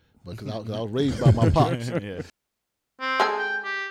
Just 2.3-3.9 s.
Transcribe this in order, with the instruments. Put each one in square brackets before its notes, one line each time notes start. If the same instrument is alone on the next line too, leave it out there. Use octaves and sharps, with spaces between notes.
[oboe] C4
[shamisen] G#3 G#4 A4
[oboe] G5
G4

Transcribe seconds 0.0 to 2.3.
because I, I was raised by my pops. Yeah, yeah,